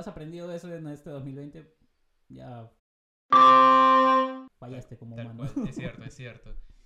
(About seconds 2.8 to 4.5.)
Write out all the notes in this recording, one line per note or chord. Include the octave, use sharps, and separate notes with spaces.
C4 D6